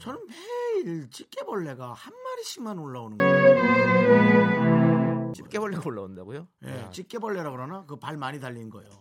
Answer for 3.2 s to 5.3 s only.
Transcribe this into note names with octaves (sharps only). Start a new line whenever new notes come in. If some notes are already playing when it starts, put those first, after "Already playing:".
Already playing: C#3 F#3 B3 C#5
A#2 F#3 B3 C5
A#2 F3 G#3 B3 B4
C3 E3 A3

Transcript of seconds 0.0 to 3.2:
저는 매일 집게벌레가 한 마리씩만 올라오는 거예요.